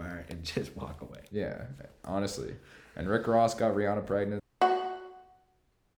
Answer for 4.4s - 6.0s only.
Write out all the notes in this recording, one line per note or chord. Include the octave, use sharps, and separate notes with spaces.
F#4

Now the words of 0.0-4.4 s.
bar, and just walk away. Yeah, honestly. And Rick Ross got Rihanna pregnant.